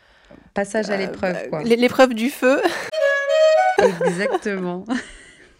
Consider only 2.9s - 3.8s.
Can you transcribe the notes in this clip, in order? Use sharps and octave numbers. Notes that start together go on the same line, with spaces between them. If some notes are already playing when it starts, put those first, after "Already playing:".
D#5
C#5
D#5
F#5